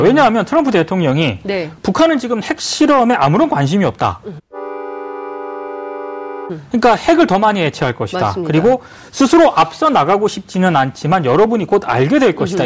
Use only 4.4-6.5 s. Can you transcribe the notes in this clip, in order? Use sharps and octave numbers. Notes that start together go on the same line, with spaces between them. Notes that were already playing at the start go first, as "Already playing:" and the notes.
D4 G4 G#4 B4 D5